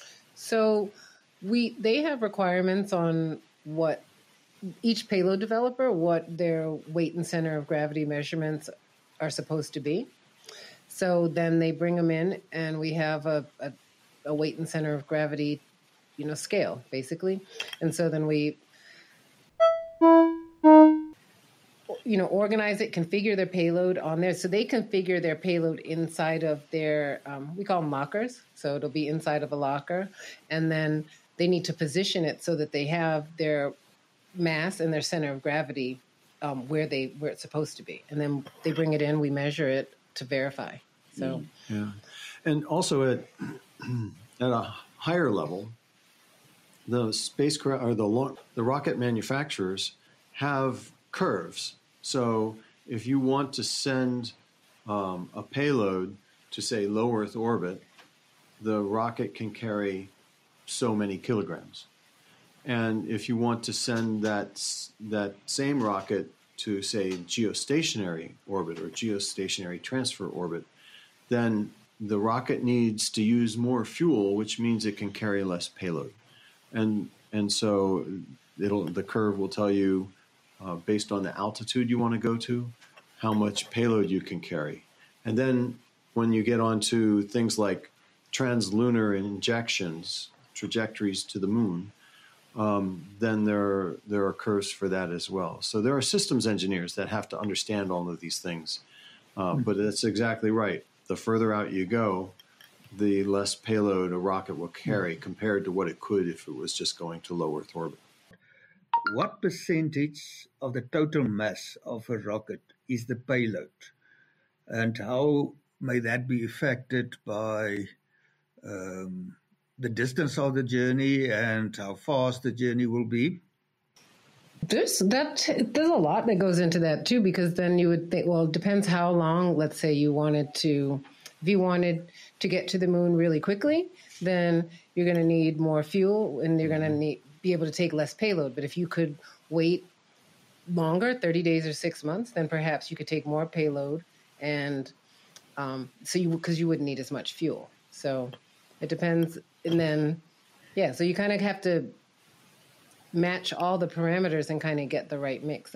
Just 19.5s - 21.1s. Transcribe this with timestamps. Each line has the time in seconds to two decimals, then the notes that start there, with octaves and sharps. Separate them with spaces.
19.60 E5
20.01 E4
20.63 D#4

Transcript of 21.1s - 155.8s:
you know, organize it, configure their payload on there. So they configure their payload inside of their, um, we call them lockers. So it'll be inside of a locker, and then they need to position it so that they have their mass and their center of gravity um, where they where it's supposed to be, and then they bring it in. We measure it to verify. So. Yeah. And also at at a higher level, the spacecraft or the the rocket manufacturers have curves. So if you want to send um, a payload to say low Earth orbit, the rocket can carry so many kilograms. And if you want to send that that same rocket to say geostationary orbit or geostationary transfer orbit, then the rocket needs to use more fuel, which means it can carry less payload. And and so it'll the curve will tell you uh, based on the altitude you want to go to how much payload you can carry. And then when you get onto things like translunar injections, trajectories to the moon, um, then there are, there are curves for that as well. So there are systems engineers that have to understand all of these things. Uh, but that's exactly right. The further out you go, the less payload a rocket will carry compared to what it could if it was just going to low Earth orbit. What percentage of the total mass of a rocket is the payload? And how may that be affected by um, the distance of the journey and how fast the journey will be? There's that. There's a lot that goes into that too, because then you would think. Well, it depends how long. Let's say you wanted to, if you wanted to get to the moon really quickly, then you're going to need more fuel and you're going to need be able to take less payload. But if you could wait longer, 30 days or six months, then perhaps you could take more payload and um, so you because you wouldn't need as much fuel. So it depends, and then yeah, so you kind of have to match all the parameters and kind of get the right mix.